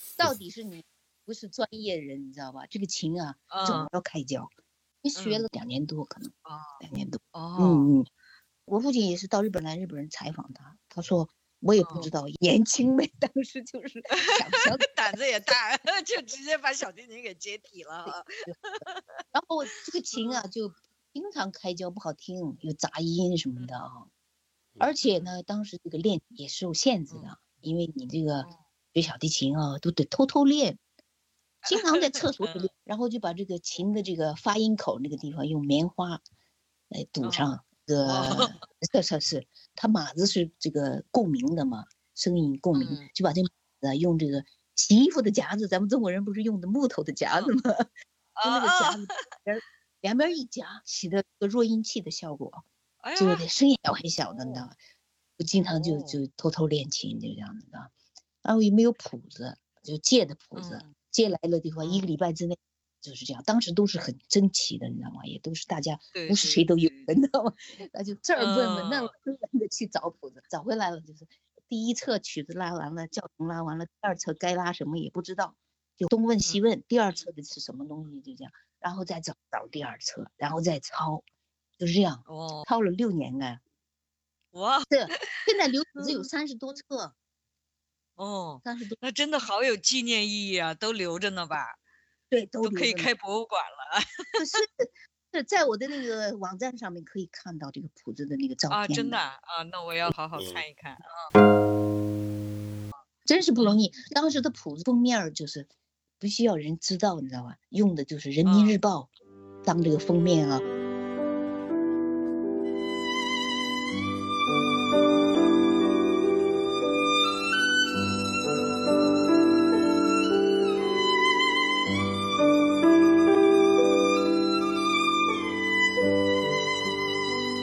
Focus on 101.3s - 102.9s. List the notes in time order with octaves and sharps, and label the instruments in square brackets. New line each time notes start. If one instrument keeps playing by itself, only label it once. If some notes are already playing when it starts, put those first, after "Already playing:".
[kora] G#2 F5